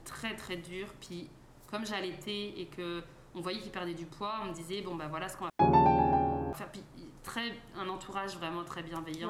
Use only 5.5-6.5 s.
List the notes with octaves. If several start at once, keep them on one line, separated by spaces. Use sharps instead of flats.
D#2 C#3 F3 G#5
A5
G5
G#5
G5